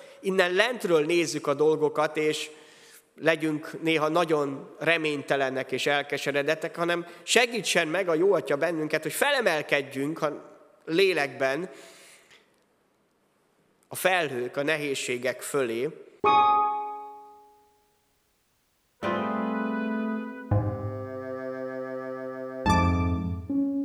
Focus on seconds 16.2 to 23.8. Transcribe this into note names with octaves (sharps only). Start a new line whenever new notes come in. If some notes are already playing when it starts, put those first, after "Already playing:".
G#4 C#6 D#6
G3 A3 C4 F4 G#4 B4
G#2 C3
F2 G#2 A5 D6
C#4